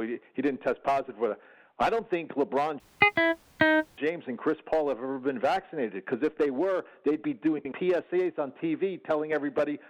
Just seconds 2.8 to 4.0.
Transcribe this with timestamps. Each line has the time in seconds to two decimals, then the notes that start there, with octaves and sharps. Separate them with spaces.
3.02 G#4
3.17 E4
3.61 D#4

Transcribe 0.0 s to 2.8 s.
he, he didn't test positive for it." I don't think LeBron